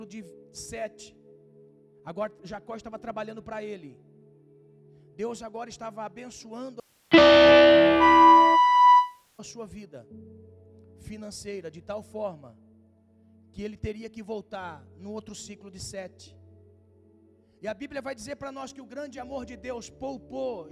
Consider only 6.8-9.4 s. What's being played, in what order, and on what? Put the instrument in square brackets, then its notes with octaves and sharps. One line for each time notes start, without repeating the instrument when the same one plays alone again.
[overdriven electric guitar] E4 D5
[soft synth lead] B5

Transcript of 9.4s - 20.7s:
a sua vida financeira de tal forma que ele teria que voltar no outro ciclo de sete. E a Bíblia vai dizer para nós que o grande amor de Deus poupou